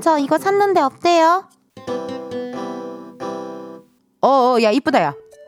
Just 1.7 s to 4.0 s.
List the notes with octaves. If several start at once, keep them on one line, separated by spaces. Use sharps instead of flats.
C4
C3 E3 G3 B3
C4
B3
C3 E3 G3
C3 E3 G3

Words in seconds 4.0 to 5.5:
어, 어 야, 이쁘다, 야.